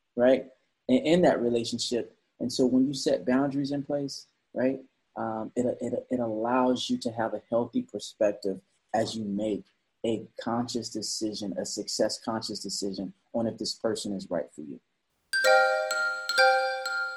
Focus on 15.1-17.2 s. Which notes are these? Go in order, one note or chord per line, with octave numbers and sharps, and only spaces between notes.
G6
C5 D#5 G5 F6
F6
F6
C5 G5 G6
F6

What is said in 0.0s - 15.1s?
right, in, in that relationship. And so when you set boundaries in place, right, um, it, it, it allows you to have a healthy perspective as you make a conscious decision, a success conscious decision on if this person is right for you.